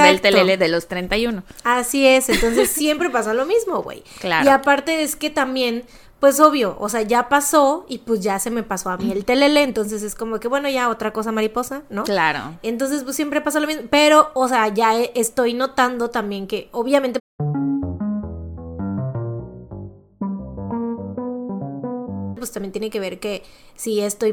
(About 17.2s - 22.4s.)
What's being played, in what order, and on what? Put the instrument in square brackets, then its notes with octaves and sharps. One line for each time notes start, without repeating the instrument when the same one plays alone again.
[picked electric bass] D3
C#4
F2
G#3
E2
E2
G2
C3
A#2
B1
G1
G3
C2
G2
A#3
G2
B3
G3
C#3
B3
G2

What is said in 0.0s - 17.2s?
dé el telele de los 31. Así es, entonces siempre pasa lo mismo, güey. Claro. Y aparte es que también, pues obvio, o sea, ya pasó y pues ya se me pasó a mí el telele, entonces es como que, bueno, ya otra cosa mariposa, ¿no? Claro. Entonces, pues siempre pasa lo mismo. Pero, o sea, ya he- estoy notando también que, obviamente,